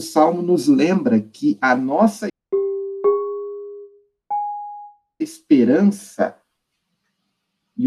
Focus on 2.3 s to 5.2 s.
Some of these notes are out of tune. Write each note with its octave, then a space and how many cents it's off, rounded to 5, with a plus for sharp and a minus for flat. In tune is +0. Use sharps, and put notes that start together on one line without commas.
G4 +5
G#4 -35
G#5 -10